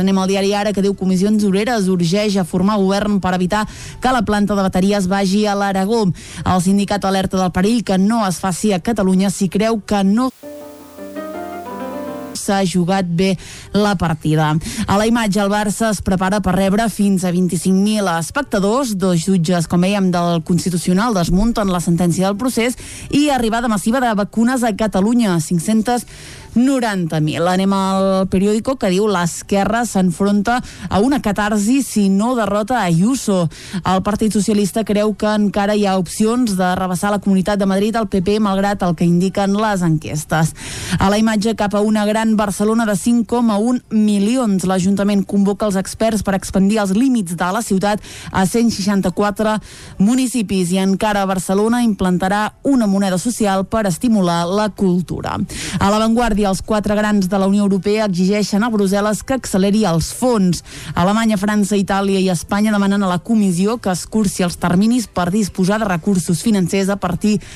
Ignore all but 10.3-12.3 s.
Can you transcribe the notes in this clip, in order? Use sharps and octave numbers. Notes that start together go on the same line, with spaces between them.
F2 D4 D5
F2
F2
G3 D4 D5
G3 D#4 D#5
F2 F4 F5
G3 F4 F5
B3 B4
G3
C4 C5
F2 D4 D5
D#3 C4 C5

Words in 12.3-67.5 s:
s'ha jugat bé la partida. A la imatge, el Barça es prepara per rebre fins a 25.000 espectadors. Dos jutges, com veiem, del Constitucional desmunten la sentència del procés i arribada massiva de vacunes a Catalunya, 500 90.000. Anem al periòdico que diu l'esquerra s'enfronta a una catarsi si no derrota Ayuso. El Partit Socialista creu que encara hi ha opcions de rebassar la Comunitat de Madrid al PP malgrat el que indiquen les enquestes. A la imatge cap a una gran Barcelona de 5,1 milions. L'Ajuntament convoca els experts per expandir els límits de la ciutat a 164 municipis i encara Barcelona implantarà una moneda social per estimular la cultura. A l'avantguàrdia, els quatre grans de la Unió Europea exigeixen a Brussel·les que acceleri els fons. Alemanya, França, Itàlia i Espanya demanen a la comissió que es cursi els terminis per disposar de recursos financers a partir